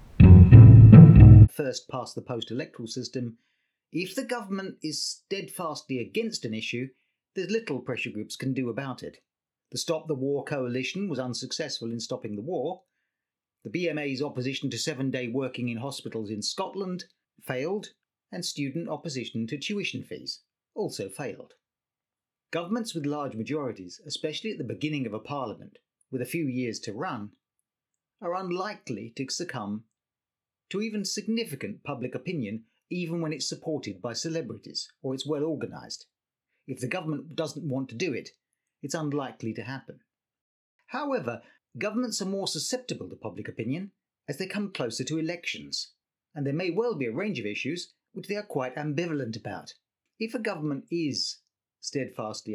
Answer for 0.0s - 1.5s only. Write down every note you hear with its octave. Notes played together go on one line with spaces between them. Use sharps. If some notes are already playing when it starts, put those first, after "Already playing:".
E1 F#2
D1 A1 A2 C3
D3 E3 F3 A3
B1 G#2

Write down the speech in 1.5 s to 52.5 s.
first past the post electoral system, if the government is steadfastly against an issue, there's little pressure groups can do about it. The Stop the War coalition was unsuccessful in stopping the war. The BMA's opposition to seven day working in hospitals in Scotland failed, and student opposition to tuition fees also failed. Governments with large majorities, especially at the beginning of a parliament with a few years to run, are unlikely to succumb to even significant public opinion, even when it's supported by celebrities or it's well organised. If the government doesn't want to do it, it's unlikely to happen. However, governments are more susceptible to public opinion as they come closer to elections, and there may well be a range of issues which they are quite ambivalent about. If a government is steadfastly